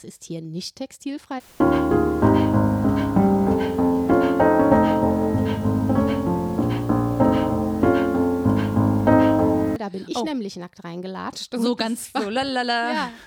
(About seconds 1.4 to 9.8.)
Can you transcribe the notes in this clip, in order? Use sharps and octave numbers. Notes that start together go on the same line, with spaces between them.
D#2 C#4 F4
D#2 F4 G#4
G#1 D#4 G4
G#1
C#2
G3
F2
F2
F2 C#4 F4
F2 C4 D#4
C#4
F1 C4 D#4
F1
G#1
G#1
C4
F1 C#4
F3
A#1
A#1
F1 C4 D#4
F1
F2 C#4 F4
F2
G#1
G#1
F2 C4 D#4
F2